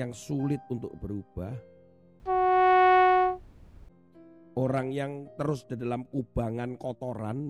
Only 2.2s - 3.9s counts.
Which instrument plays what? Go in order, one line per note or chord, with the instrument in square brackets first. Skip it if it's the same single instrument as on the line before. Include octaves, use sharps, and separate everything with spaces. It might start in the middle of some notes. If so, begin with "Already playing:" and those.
[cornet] F#4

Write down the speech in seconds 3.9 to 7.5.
orang yang terus di dalam kubangan kotoran